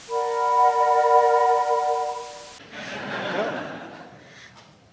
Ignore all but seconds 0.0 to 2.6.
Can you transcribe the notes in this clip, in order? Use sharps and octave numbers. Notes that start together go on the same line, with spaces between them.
A#4 D5 F#5 B5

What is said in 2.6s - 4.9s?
Yeah.